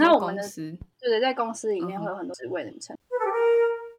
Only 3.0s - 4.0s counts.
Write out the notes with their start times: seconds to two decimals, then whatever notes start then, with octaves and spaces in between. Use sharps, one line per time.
3.12 B4
3.19 A4
3.26 G4
3.33 A#4